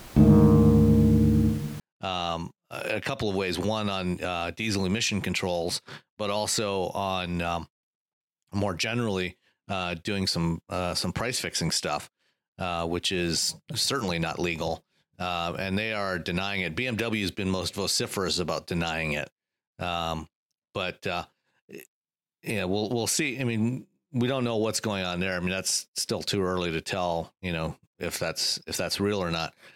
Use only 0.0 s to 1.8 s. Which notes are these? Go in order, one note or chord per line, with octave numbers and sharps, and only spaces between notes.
D2 G#2 D#3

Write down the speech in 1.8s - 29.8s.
um, a couple of ways one on uh, diesel emission controls but also on um, more generally uh, doing some uh, some price fixing stuff uh, which is certainly not legal. Uh, and they are denying it. BMW has been most vociferous about denying it. Um, but uh, yeah, we'll we'll see. I mean, we don't know what's going on there. I mean, that's still too early to tell. You know, if that's if that's real or not.